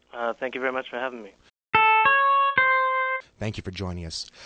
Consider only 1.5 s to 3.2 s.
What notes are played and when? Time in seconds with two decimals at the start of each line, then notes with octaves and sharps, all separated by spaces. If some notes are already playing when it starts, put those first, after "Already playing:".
1.75 A4
2.05 C#5
2.58 C5